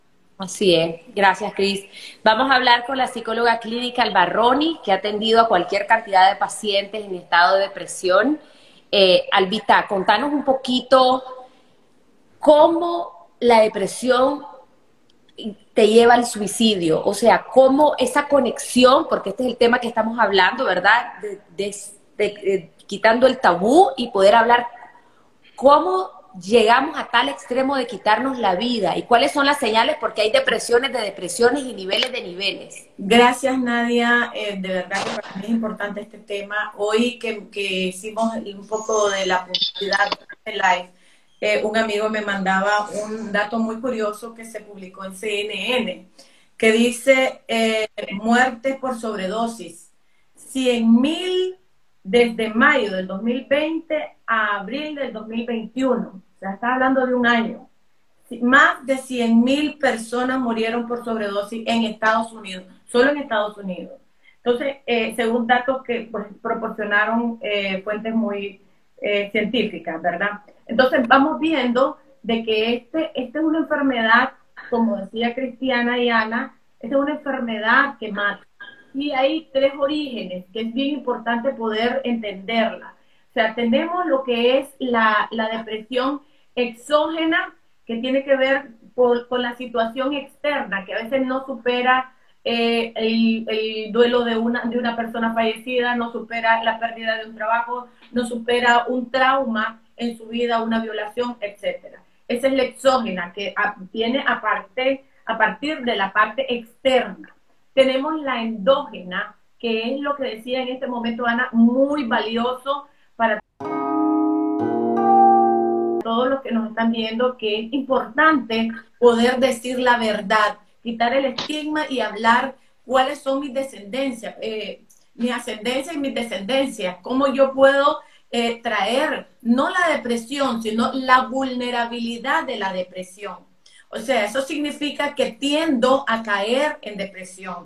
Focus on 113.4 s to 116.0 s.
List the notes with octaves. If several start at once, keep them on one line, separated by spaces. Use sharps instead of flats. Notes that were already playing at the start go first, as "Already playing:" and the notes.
C#3 D#4
A#2
G4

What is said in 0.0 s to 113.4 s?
Así es, gracias Cris. Vamos a hablar con la psicóloga clínica Albarroni, que ha atendido a cualquier cantidad de pacientes en estado de depresión. Eh, Albita, contanos un poquito cómo la depresión te lleva al suicidio, o sea, cómo esa conexión, porque este es el tema que estamos hablando, ¿verdad? De, quitando el tabú y poder hablar cómo llegamos a tal extremo de quitarnos la vida y cuáles son las señales, porque hay depresiones de depresiones y niveles de niveles. Gracias, Nadia. Eh, de verdad que para mí es importante este tema. Hoy que, que hicimos un poco de la publicidad de live, eh, un amigo me mandaba un dato muy curioso que se publicó en CNN, que dice eh, muertes por sobredosis. 100 mil desde mayo del 2020 a abril del 2021. O sea, está hablando de un año. Más de 100 mil personas murieron por sobredosis en Estados Unidos, solo en Estados Unidos. Entonces, eh, según datos que pues, proporcionaron fuentes muy científicas, ¿verdad? Entonces vamos viendo de que este, esta es una enfermedad, como decía Cristiana y Ana, esta es una enfermedad que mata. Y hay tres orígenes que es bien importante poder entenderla. O sea, tenemos lo que es la, depresión exógena, que tiene que ver con la situación externa, que a veces no supera eh, el, el, duelo de una, de una persona fallecida, no supera la pérdida de un trabajo, no supera un trauma en su vida, una violación, etcétera. Esa es la exógena, que viene aparte, a partir de la parte externa. Tenemos la endógena, que es lo que decía en este momento Ana, muy valioso para